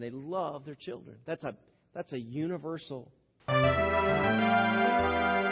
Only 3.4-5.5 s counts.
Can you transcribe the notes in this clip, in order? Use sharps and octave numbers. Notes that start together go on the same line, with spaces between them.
C3 D5
E2 E5
G3
E5
G3
E5
D3
A2 G5
G3 F5
G3 G5
G3 F5
B3 F5
E2 G5
E2
F5
B3